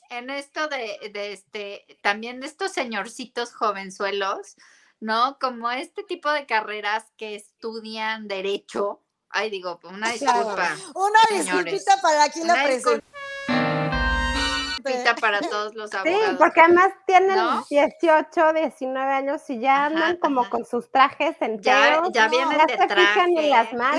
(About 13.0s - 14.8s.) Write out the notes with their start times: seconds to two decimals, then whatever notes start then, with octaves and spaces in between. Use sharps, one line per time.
13.15 C#5
13.49 D#3 B3 C4 D4 D5 F5
13.92 G#1 C#2 B3 C5 A#5
14.35 C#4 D6 E6 F#6